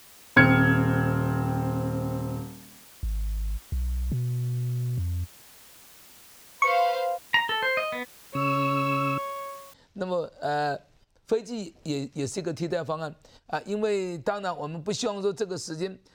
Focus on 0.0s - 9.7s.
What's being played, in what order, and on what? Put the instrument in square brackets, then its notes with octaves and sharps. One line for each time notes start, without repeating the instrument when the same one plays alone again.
[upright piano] D#1 C4 F6 G#6 C#7
[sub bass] G#1
B1
B2
F2
[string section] B4 C5 F5 [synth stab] C#6
[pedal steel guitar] A#5
A4
C5
D#5
B3
[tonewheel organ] C#3 E6 [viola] C#5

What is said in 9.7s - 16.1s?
那么呃。飞机也也是一个替代方案啊，因为当然我们不希望说这个时间